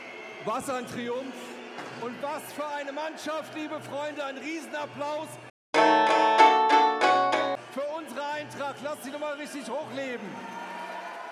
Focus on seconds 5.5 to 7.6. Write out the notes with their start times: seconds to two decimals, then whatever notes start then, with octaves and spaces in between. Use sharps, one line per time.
5.74 D#3 F#3 A3
6.07 D#3 F#3 A3
6.38 A#3 D4 F#4 A4
6.69 A#3 D4 F#4 A4
7.01 B2 G#3 C#4 F#4
7.32 B2 G#3 C#4 F#4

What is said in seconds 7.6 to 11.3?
für unsere Eintracht. Lasst sie doch mal richtig hochleben.